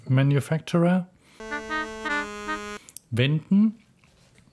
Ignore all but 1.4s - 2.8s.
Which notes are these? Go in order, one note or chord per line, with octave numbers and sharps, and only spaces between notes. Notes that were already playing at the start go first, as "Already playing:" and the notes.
Already playing: A3
D4
D#4
D#4
G#3 D4
D#4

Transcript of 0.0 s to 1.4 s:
Manufacturer